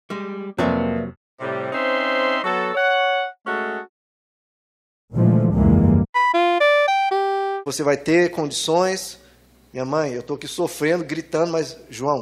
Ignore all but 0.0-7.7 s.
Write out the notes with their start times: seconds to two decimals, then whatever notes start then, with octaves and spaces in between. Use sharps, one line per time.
0.10 G3 G#3
0.58 F2 C3 F#3 A#3 B4 D5 E5
1.40 A2 C3 G3
1.72 C4 C#4 D#4 C5 E5 C6
2.44 F#3 B3 F#4 A4
2.75 C#5 F#5
3.46 G#3 A3 C#4 F#4 G#4 A4
5.14 A#2 D3 E3 F3 G#3 A3
5.53 F1 C#2 G2 E3 G#3 A#3
6.15 B5
6.34 F4
6.60 D5
6.88 G5
7.11 G4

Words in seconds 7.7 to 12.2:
você vai ter condições? Minha mãe, eu estou aqui sofrendo, gritando, mas João,